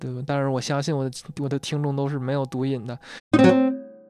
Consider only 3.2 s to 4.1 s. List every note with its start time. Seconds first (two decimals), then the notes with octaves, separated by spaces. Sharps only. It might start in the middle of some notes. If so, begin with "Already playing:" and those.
3.33 D#4
3.39 C4
3.44 F#3
3.49 C4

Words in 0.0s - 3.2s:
对吧？但是我相信我的我的听众都是没有毒瘾的。